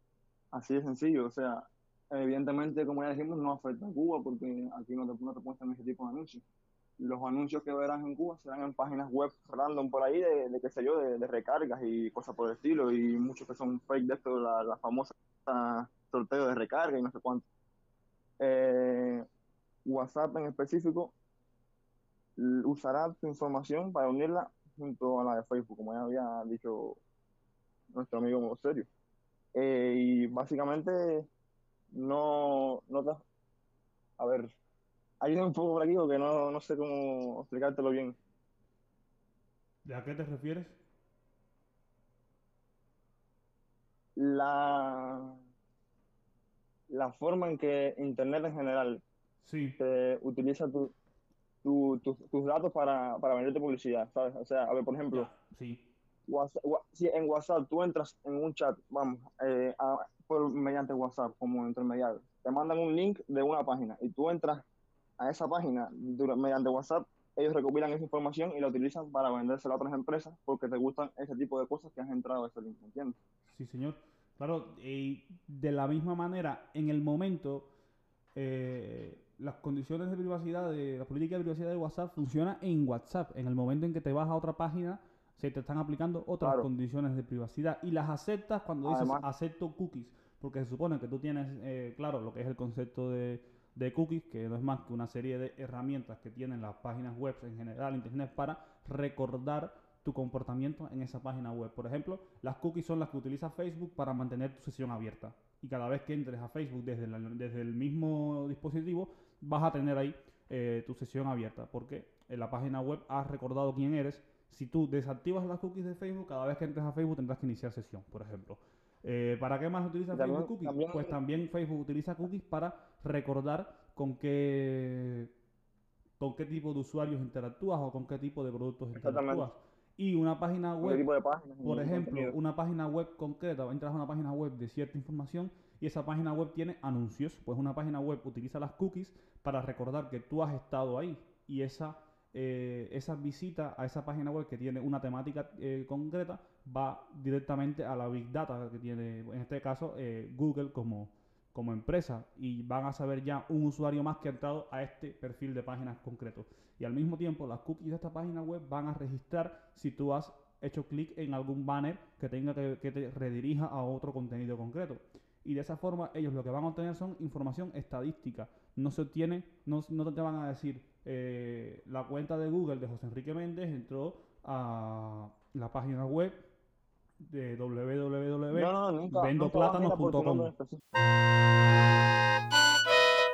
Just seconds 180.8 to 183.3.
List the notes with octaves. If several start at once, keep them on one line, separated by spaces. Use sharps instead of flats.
A#2 C5 A#5
G#4
D4 B5 F#6
B4 D#5 E5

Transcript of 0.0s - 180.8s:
Así de sencillo, o sea, evidentemente, como ya dijimos, no afecta a Cuba porque aquí no te, no te muestran ese tipo de anuncios. Los anuncios que verás en Cuba serán en páginas web random por ahí de, qué sé yo, de, recargas y cosas por el estilo y muchos que son fake de esto, la, la famosa sorteo de recarga y no sé cuánto. Eh, WhatsApp en específico usará tu información para unirla junto a la de Facebook, como ya había dicho nuestro amigo Serio. Eh, y básicamente no, no te... A ver, hay un poco por aquí porque no, no sé cómo explicártelo bien. ¿De a qué te refieres? La, la forma en que Internet en general sí. utiliza tu, tus datos para, para venderte publicidad, ¿sabes? O sea, a ver, por ejemplo, sí. si en WhatsApp tú entras en un chat, vamos, eh, por, mediante WhatsApp como intermediario, te mandan un link de una página y tú entras a esa página mediante WhatsApp, ellos recopilan esa información y la utilizan para vendérsela a otras empresas porque te gustan ese tipo de cosas que has entrado a ese link, ¿entiendes? Sí, señor. Claro, y de la misma manera, en el momento... Eh, las condiciones de privacidad, de la política de privacidad de WhatsApp funciona en WhatsApp. En el momento en que te vas a otra página, se te están aplicando otras condiciones de privacidad y las aceptas cuando dices acepto cookies, porque se supone que tú tienes, eh, claro, lo que es el concepto de, de, cookies, que no es más que una serie de herramientas que tienen las páginas web en general, Internet, para recordar tu comportamiento en esa página web. Por ejemplo, las cookies son las que utiliza Facebook para mantener tu sesión abierta. Y cada vez que entres a Facebook desde, desde el mismo dispositivo, vas a tener ahí eh, tu sesión abierta. Porque en la página web has recordado quién eres. Si tú desactivas las cookies de Facebook, cada vez que entres a Facebook tendrás que iniciar sesión, por ejemplo. Eh, ¿Para qué más utiliza Facebook cookies? pues también Facebook utiliza cookies para recordar con qué, con qué tipo de usuarios interactúas o con qué tipo de productos interactúas. Y una página web, por ejemplo, una página web concreta, entras a una página web de cierta información y esa página web tiene anuncios, pues una página web utiliza las cookies para recordar que tú has estado ahí y esa eh, esa visita a esa página web que tiene una temática eh, concreta va directamente a la Big Data que tiene, en este caso, eh, Google como, como empresa y van a saber ya un usuario más que ha entrado a este perfil de páginas concreto. Y al mismo tiempo, las cookies de esta página web van a registrar si tú has hecho clic en algún banner que tenga que, te redirija a otro contenido concreto y de esa forma ellos lo que van a obtener son información estadística. No se obtiene, no, no te van a decir eh, la cuenta de Google de José Enrique Méndez entró a la página web de www.vendoplátanos.com.